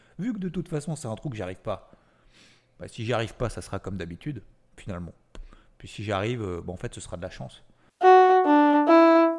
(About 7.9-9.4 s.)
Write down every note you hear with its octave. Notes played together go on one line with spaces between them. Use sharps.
F#4
D4
E4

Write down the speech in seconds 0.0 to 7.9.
vu que de toute façon c'est un trou que j'arrive pas, bah, si j'y arrive pas, ça sera comme d'habitude, finalement. Puis si j'arrive, euh, en fait, ce sera de la chance.